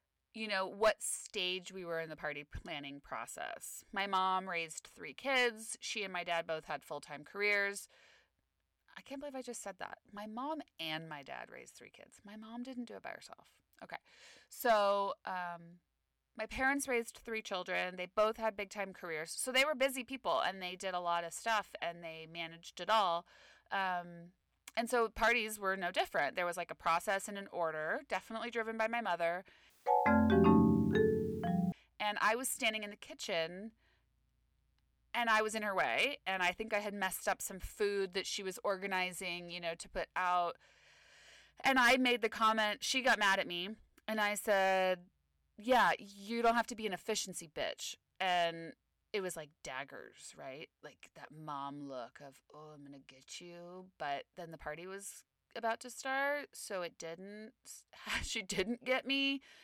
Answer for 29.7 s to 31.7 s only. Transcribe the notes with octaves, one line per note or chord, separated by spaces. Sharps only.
B4 C#5 F#5 G#5 A5
F2 A3 C4 D5 F6 G#6
D#3 F3 G#3 C#4 F#4 G4
G2 C#3 F#3 A3 C#4 D#4
F#4 G#4 A4
F3 G3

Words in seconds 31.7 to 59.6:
And I was standing in the kitchen and I was in her way. And I think I had messed up some food that she was organizing, you know, to put out. And I made the comment, she got mad at me. And I said, Yeah, you don't have to be an efficiency bitch and it was like daggers, right? Like that mom look of, oh, I'm going to get you. But then the party was about to start, so it didn't. she didn't get me.